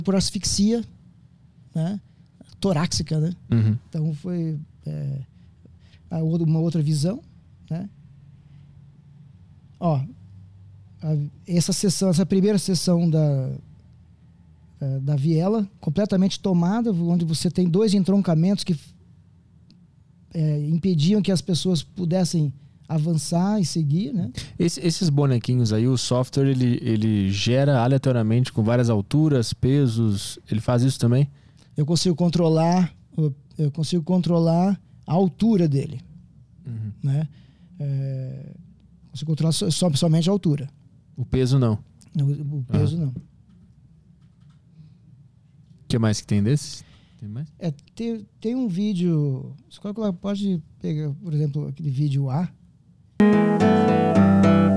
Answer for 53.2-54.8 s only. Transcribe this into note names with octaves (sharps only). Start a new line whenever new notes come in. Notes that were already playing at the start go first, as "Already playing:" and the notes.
Already playing: G#3 A#3
E3
G2 A3 B3
E3
G2 G3
E3